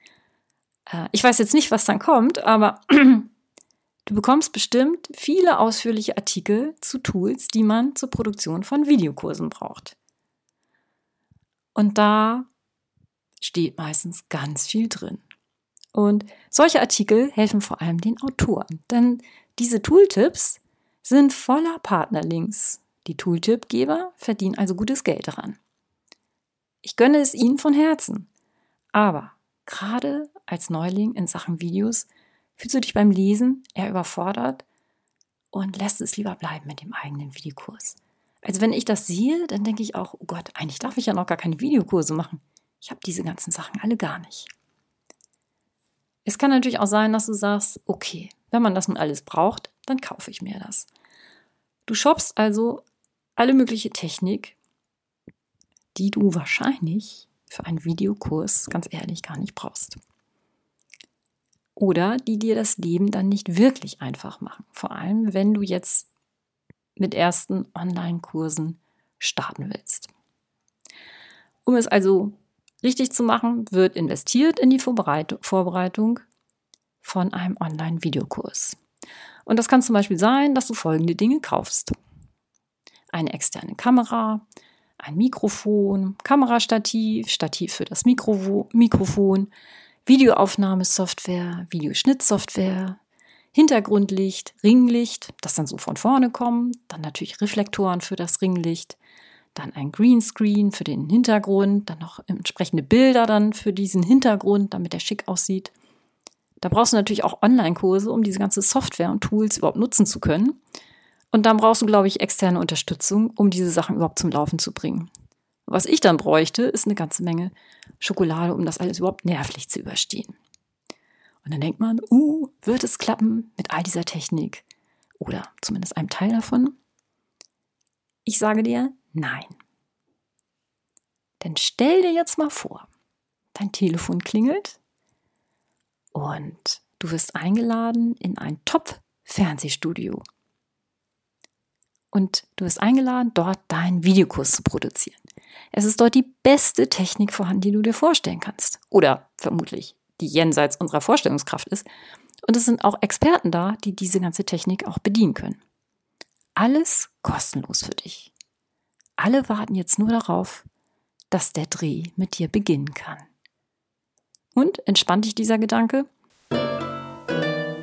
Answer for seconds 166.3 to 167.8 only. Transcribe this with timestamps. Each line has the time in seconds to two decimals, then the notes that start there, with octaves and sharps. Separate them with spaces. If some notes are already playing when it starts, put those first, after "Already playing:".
166.51 F#1 E4 C5 D5
166.80 E4
167.28 D#3 E3 B3 B4 C#5
167.42 D5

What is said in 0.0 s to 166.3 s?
Äh, ich weiß jetzt nicht, was dann kommt, aber du bekommst bestimmt viele ausführliche Artikel zu Tools, die man zur Produktion von Videokursen braucht. Und da steht meistens ganz viel drin. Und solche Artikel helfen vor allem den Autoren, denn diese Tooltips sind voller Partnerlinks. Die Tooltipgeber verdienen also gutes Geld daran. Ich gönne es ihnen von Herzen. Aber gerade als Neuling in Sachen Videos fühlst du dich beim Lesen eher überfordert und lässt es lieber bleiben mit dem eigenen Videokurs. Also wenn ich das sehe, dann denke ich auch, oh Gott, eigentlich darf ich ja noch gar keine Videokurse machen. Ich habe diese ganzen Sachen alle gar nicht. Es kann natürlich auch sein, dass du sagst, okay, wenn man das nun alles braucht, dann kaufe ich mir das. Du shoppst also alle mögliche Technik, die du wahrscheinlich für einen Videokurs ganz ehrlich gar nicht brauchst. Oder die dir das Leben dann nicht wirklich einfach machen. Vor allem, wenn du jetzt mit ersten Online-Kursen starten willst. Um es also richtig zu machen, wird investiert in die Vorbereitung von einem Online-Videokurs. Und das kann zum Beispiel sein, dass du folgende Dinge kaufst. Eine externe Kamera, ein Mikrofon, Kamerastativ, Stativ für das Mikro Mikrofon, Videoaufnahmesoftware, Videoschnittsoftware, Hintergrundlicht, Ringlicht, das dann so von vorne kommt, dann natürlich Reflektoren für das Ringlicht, dann ein Greenscreen für den Hintergrund, dann noch entsprechende Bilder dann für diesen Hintergrund, damit der schick aussieht. Da brauchst du natürlich auch Online-Kurse, um diese ganze Software und Tools überhaupt nutzen zu können. Und dann brauchst du, glaube ich, externe Unterstützung, um diese Sachen überhaupt zum Laufen zu bringen. Was ich dann bräuchte, ist eine ganze Menge Schokolade, um das alles überhaupt nervlich zu überstehen. Und dann denkt man, uh, wird es klappen mit all dieser Technik? Oder zumindest einem Teil davon? Ich sage dir, nein. Denn stell dir jetzt mal vor, dein Telefon klingelt und du wirst eingeladen in ein Top-Fernsehstudio. Und du wirst eingeladen, dort deinen Videokurs zu produzieren. Es ist dort die beste Technik vorhanden, die du dir vorstellen kannst. Oder vermutlich die jenseits unserer Vorstellungskraft ist. Und es sind auch Experten da, die diese ganze Technik auch bedienen können. Alles kostenlos für dich. Alle warten jetzt nur darauf, dass der Dreh mit dir beginnen kann. Und entspannt dich dieser Gedanke?